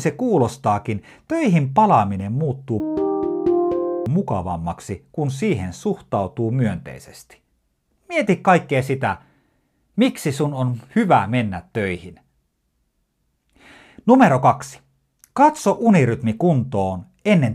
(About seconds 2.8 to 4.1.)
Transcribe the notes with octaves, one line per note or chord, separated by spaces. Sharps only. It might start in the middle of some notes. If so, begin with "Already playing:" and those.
Already playing: D#4
G4
F4
F4
C5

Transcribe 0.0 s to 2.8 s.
se kuulostaakin, töihin palaaminen muuttuu